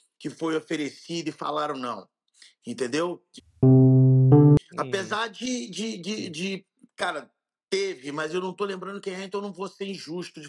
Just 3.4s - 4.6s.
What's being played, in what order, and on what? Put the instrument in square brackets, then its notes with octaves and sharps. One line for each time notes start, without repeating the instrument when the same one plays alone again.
[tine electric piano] C3
D3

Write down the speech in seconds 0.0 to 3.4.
que foi oferecida e falaram não, entendeu?